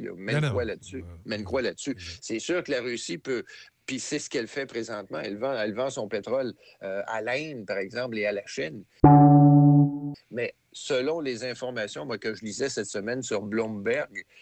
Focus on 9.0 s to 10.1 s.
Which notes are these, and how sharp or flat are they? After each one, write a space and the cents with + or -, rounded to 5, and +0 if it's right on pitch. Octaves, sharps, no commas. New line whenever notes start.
D3 +0 C#4 +45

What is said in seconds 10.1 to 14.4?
Mais selon les informations moi, que je lisais cette semaine sur Bloomberg,